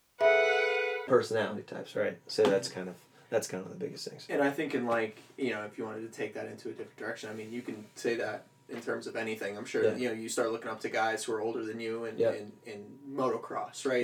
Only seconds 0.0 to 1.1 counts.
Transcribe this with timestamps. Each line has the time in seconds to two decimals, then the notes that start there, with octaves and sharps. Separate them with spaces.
0.21 G#4 A4 B4 E5 F#5